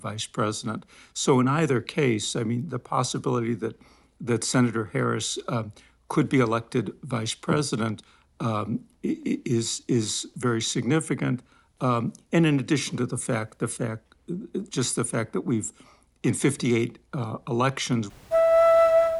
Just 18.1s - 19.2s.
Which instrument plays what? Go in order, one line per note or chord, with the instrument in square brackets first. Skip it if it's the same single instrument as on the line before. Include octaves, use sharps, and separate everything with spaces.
[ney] E5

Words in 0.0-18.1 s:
vice president. So in either case, I mean, the possibility that that Senator Harris um, could be elected vice president um, is is very significant. Um, and in addition to the fact, the fact, just the fact that we've in 58 uh, elections,